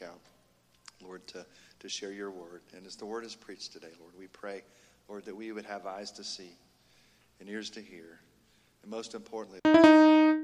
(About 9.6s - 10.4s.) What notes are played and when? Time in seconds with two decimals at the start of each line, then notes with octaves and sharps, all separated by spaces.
9.65 D#4
9.74 E4
9.84 D#4